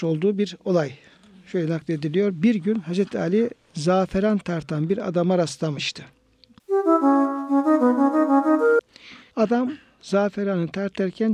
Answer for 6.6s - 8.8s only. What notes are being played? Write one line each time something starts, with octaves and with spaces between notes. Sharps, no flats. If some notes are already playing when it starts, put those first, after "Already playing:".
G4
E4
C#4
C#4
D#4
B3
C#4
D#4
C#4
D#4
A#4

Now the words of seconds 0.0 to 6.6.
olduğu bir olay. Şöyle naklediliyor. Bir gün Hazreti Ali zaferan tartan bir adama rastlamıştı.